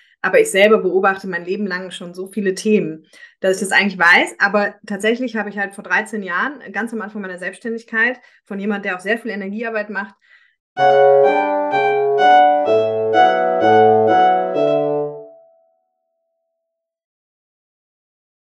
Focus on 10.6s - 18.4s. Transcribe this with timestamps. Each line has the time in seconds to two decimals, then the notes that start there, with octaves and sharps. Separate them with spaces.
10.78 C#3 F#5
11.24 G3 D4 G5
11.71 C#3 G5
12.19 G3 D4 F#5
12.66 A2 E5
13.13 F#3 B3 E4 F#5
13.61 A2 F#5
14.07 F#3 B3 E4 F#5
14.55 D3 E5